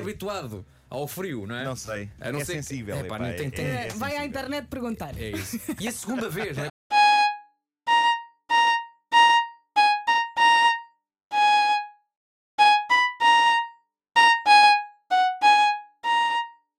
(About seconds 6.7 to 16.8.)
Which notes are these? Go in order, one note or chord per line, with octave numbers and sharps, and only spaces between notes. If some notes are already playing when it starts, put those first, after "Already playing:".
G#5
A#5
A#5
A#5
G#5
A#5
A#5
G#5
G#5
B5
A#5
A#5
G#5
F#5
G#5
A#5